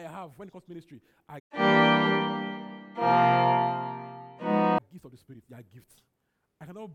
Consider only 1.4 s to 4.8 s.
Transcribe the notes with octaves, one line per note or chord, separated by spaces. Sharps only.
E3 G3 A#3 D4 G4
C3 F3 A#3
F3 G#3 B3 D#4 F#4